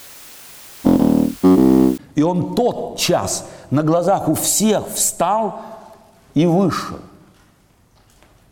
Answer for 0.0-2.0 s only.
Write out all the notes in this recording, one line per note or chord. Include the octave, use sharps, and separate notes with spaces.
F1
D#1
F#2
C2